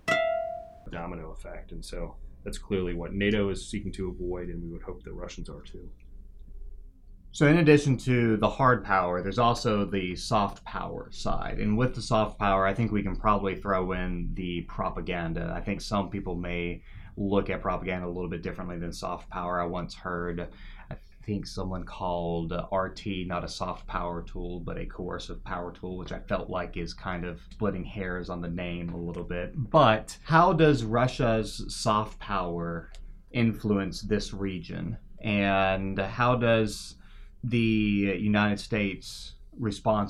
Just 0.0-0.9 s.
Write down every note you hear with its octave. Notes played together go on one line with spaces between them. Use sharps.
E5 F5